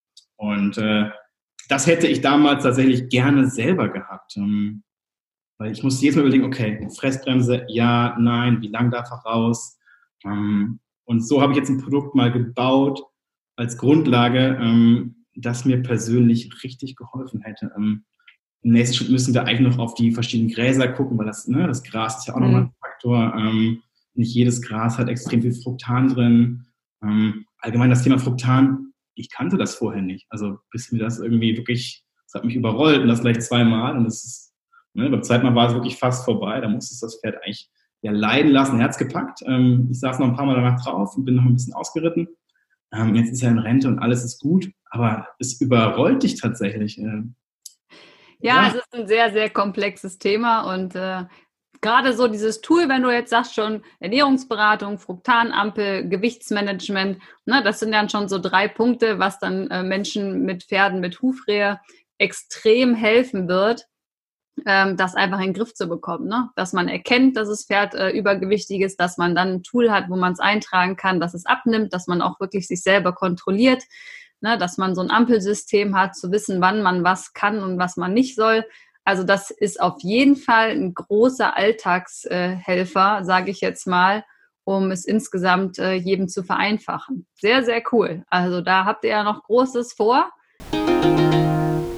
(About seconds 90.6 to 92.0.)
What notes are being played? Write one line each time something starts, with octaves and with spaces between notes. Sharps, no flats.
G#3 D#4
G#3 C4 F4
D#3 C4 F4
D#3 F4 A#4
D#3 F4 A#4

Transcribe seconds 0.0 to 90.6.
Und äh, das hätte ich damals tatsächlich gerne selber gehabt. Ähm, weil ich musste jedes Mal überlegen, okay, Fressbremse, ja, nein, wie lang darf er raus? Ähm, und so habe ich jetzt ein Produkt mal gebaut als Grundlage, ähm, das mir persönlich richtig geholfen hätte. Ähm, Im nächsten Schritt müssen wir eigentlich noch auf die verschiedenen Gräser gucken, weil das, ne, das Gras ist ja auch mhm. nochmal ein Faktor. Ähm, nicht jedes Gras hat extrem viel Fruktan drin. Ähm, allgemein das Thema Fruktan, ich kannte das vorher nicht. Also bis mir das irgendwie wirklich, das hat mich überrollt und das gleich zweimal. Und das ist, ne, beim zweiten Mal war es wirklich fast vorbei. Da musste es das Pferd eigentlich ja leiden lassen, Herz gepackt. Ähm, ich saß noch ein paar Mal danach drauf und bin noch ein bisschen ausgeritten. Ähm, jetzt ist er in Rente und alles ist gut, aber es überrollt dich tatsächlich. Äh, ja, ja, es ist ein sehr, sehr komplexes Thema und äh, gerade so dieses Tool, wenn du jetzt sagst schon Ernährungsberatung, Fruktanampel, Gewichtsmanagement, ne, das sind dann schon so drei Punkte, was dann äh, Menschen mit Pferden mit Hufrehe extrem helfen wird, ähm, das einfach in den Griff zu bekommen. Ne? Dass man erkennt, dass das Pferd äh, übergewichtig ist, dass man dann ein Tool hat, wo man es eintragen kann, dass es abnimmt, dass man auch wirklich sich selber kontrolliert, ne? dass man so ein Ampelsystem hat, zu wissen, wann man was kann und was man nicht soll. Also das ist auf jeden Fall ein großer Alltagshelfer, sage ich jetzt mal, um es insgesamt äh, jedem zu vereinfachen. Sehr, sehr cool. Also da habt ihr ja noch Großes vor.